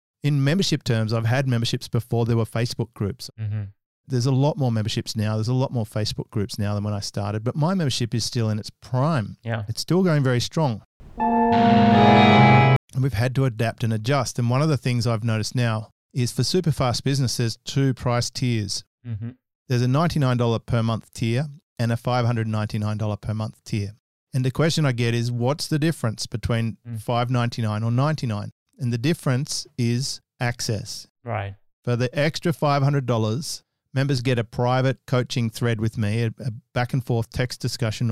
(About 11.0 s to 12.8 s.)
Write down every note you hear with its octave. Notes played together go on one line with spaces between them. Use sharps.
A#3 A5
G#2 B2
E4 G#4 D5 F#5
C3